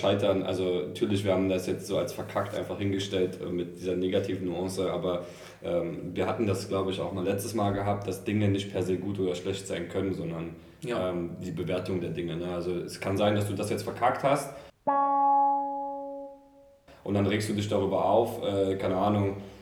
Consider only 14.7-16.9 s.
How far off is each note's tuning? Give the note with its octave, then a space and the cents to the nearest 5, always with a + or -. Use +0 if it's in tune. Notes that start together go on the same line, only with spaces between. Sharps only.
C#4 +10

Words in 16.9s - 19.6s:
und dann regst du dich darüber auf, äh, keine Ahnung,